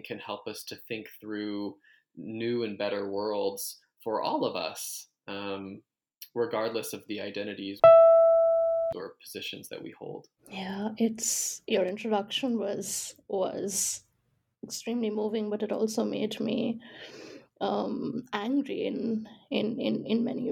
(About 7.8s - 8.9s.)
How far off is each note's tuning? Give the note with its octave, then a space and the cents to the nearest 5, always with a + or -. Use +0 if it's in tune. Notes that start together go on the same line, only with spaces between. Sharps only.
E5 +5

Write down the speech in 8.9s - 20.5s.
or positions that we hold yeah it's your introduction was was extremely moving, but it also made me um, angry in, in in in many